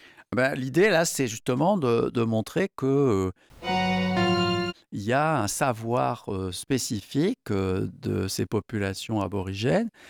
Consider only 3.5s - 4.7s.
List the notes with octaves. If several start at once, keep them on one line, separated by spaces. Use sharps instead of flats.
G1 F#3 B4 F#5 A#5
A2 F3 F4 F6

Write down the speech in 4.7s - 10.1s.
y a un savoir euh, spécifique euh, de ces populations aborigènes